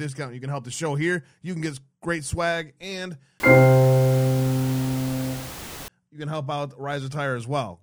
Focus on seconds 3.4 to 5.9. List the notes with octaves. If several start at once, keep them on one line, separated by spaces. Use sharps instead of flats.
C3 C4 F6 C7